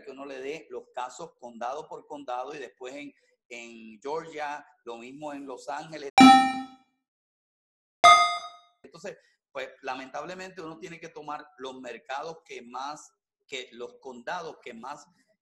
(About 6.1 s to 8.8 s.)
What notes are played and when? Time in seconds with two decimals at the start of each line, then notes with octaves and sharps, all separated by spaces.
6.18 C4 G5
8.04 F5 D#6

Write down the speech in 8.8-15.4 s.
Entonces, pues lamentablemente uno tiene que tomar los mercados que más, que los condados que más